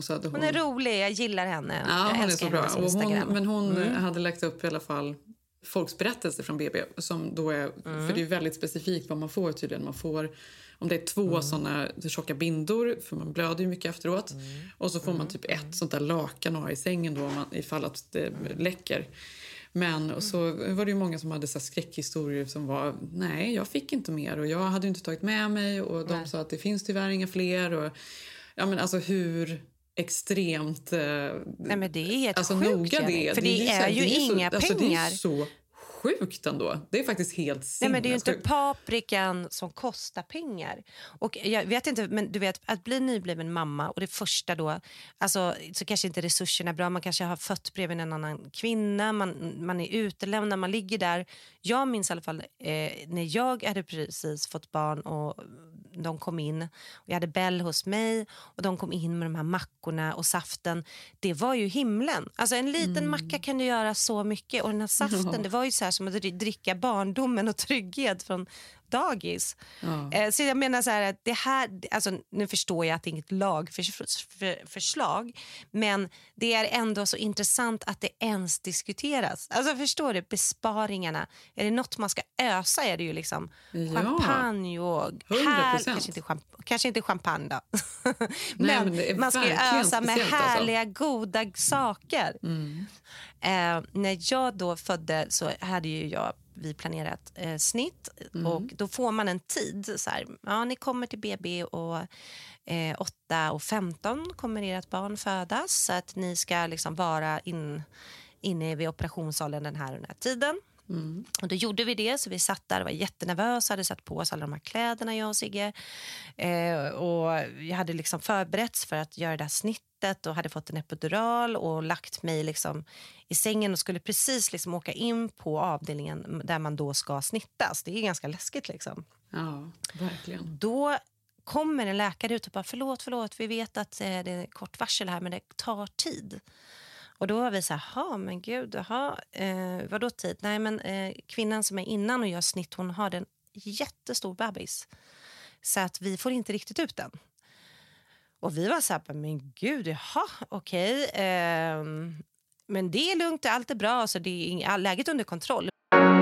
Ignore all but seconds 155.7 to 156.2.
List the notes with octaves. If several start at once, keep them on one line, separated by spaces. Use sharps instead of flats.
F#3 C#4 F#4 A#4 C#5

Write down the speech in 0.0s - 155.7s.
och så hade hon... Hon är rolig, jag gillar henne. Ja, jag hon är så bra. hon, men hon Mm. hade lagt upp i alla fall folks berättelser från BB. Som då är, Mm. För det är väldigt specifikt vad man får tydligen. Man får, om det är två Mm. såna tjocka bindor, för man blöder ju mycket efteråt. Mm. Och så får man typ ett sånt där lakan att ha i sängen då, om man, ifall att det läcker. Men och så var det ju många som hade så skräckhistorier som var nej, jag fick inte mer och jag hade ju inte tagit med mig och de Nej. sa att det finns tyvärr inga fler. Och, ja, men alltså hur extremt... Eh, Nej, men det är helt alltså, sjukt, noga det är. för det så är här- ju det så- inga alltså, Det pengar. är så sjukt ändå. Det är faktiskt helt Nej, men det är ju inte paprikan som kostar pengar. Och jag vet inte, men du vet att bli nybliven mamma och det första då, alltså så kanske inte resurserna är bra, man kanske har fött bredvid en annan kvinna, man, man är utelämnad, man ligger där. Jag minns i alla fall eh, när jag hade precis fått barn och de kom in och jag hade Bell hos mig och de kom in med de här mackorna och saften. Det var ju himlen. Alltså en liten macka kan ju göra så mycket och den här saften, Ja. det var ju så här som att dri- dricka barndomen och trygghet från dagis. Ja. Eh, Så jag menar så här att det här, alltså nu förstår jag att det är inget lagförslag, men det är ändå så intressant att det ens diskuteras. Alltså förstår du, besparingarna, är det något man ska ösa är det ju liksom Ja. champagne och 100%. här, kanske inte, champ- kanske inte champagne då. men, men det är man ska ju ösa med alltså. härliga goda saker. Mm. Eh, när jag då födde så hade ju jag vi planerat eh, snitt Mm. och då får man en tid. Så här, ja, ni kommer till BB och eh, 8 och 15 kommer ert barn födas så att ni ska liksom vara in, inne vid operationssalen den här, den här tiden. Mm. Och då gjorde vi det, så vi satt där och var jättenervösa, hade satt på oss alla de här kläderna jag och Sigge. Eh, och jag hade liksom förberetts för att göra det här snittet och hade fått en epidural och lagt mig liksom i sängen och skulle precis liksom åka in på avdelningen där man då ska snittas. Det är ganska läskigt liksom. Ja, verkligen. Då kommer en läkare ut och bara förlåt, förlåt, vi vet att eh, det är kort varsel här men det tar tid. Och då var vi så här, "Ha, men gud, jaha, eh, vadå tid? Nej men eh, kvinnan som är innan och gör snitt, hon har en jättestor bebis. Så att vi får inte riktigt ut den. Och vi var så här, men gud, jaha, okej. ehm, men det är lugnt, allt är bra, så det är läget under kontroll.